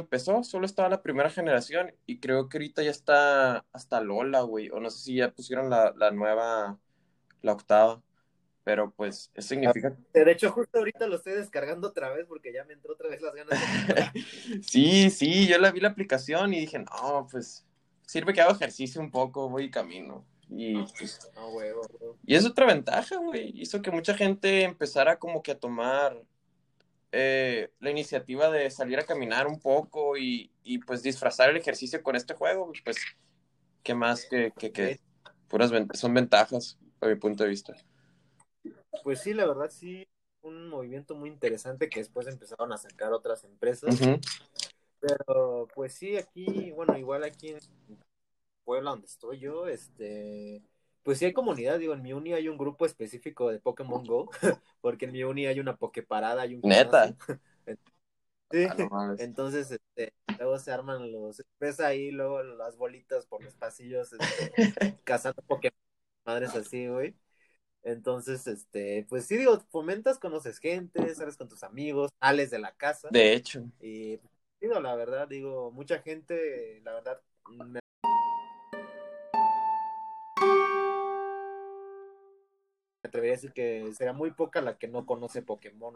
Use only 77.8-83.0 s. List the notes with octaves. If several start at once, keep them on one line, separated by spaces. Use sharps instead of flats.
A#5
D5
A5
G4 C#6